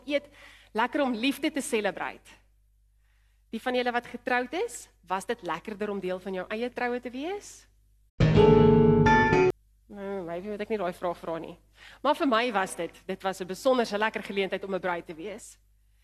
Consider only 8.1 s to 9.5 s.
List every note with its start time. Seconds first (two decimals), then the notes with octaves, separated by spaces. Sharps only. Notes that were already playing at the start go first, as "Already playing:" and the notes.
8.20 G#1 G#2 D#3
8.34 G#1 D3 E3 A#3 G#4 A4
9.06 B2 A5 F6 A6
9.32 C#3 F#4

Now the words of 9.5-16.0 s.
Nee, maybe moet ek nie daai vraag vra nie. Maar vir my was dit, dit was 'n besonderse lekker geleentheid om 'n bruid te wees.